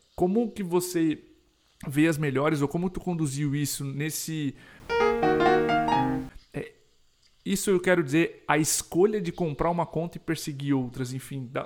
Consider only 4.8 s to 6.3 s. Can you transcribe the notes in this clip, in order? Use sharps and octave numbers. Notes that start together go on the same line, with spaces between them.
A#4
A#3 G#4
D#3 F#4
F4
A#3 F#4
D#3 F5
A#5
C3 G#5